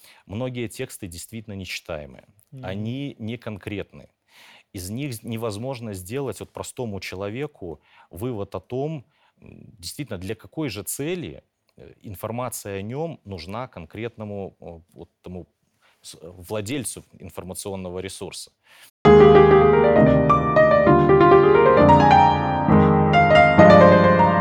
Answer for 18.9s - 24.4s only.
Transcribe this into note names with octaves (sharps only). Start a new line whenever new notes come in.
D#2 D#3 G#3 G#4
G4
G4
G4
G#4
A#4
D5
D2 C3 D#3 D#5
D5
D6
D#5
D5
D#2 D3 G3 F4
G4
F4
G4
G#4
A#4
C5
F2 D3 G#3 D5
A#5
G#5
G5
F2 D#3 G#3
F5
D#5
F5
G2 F3 G#3 D#5
D5
C5
C5
C5
A#5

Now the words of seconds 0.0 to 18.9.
многие тексты действительно нечитаемые, mm-hmm. они не конкретны. Из них невозможно сделать вот простому человеку вывод о том, действительно, для какой же цели э, информация о нем нужна конкретному вот, тому владельцу информационного ресурса.